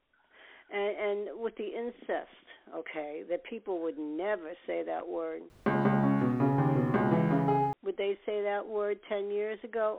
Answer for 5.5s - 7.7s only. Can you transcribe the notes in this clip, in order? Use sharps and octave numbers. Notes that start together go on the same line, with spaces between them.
C#2
C#2
C#4
B2
C#3
D#2
B2
C#2
E3
C#3
G#4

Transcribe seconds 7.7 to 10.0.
Would they say that word 10 years ago?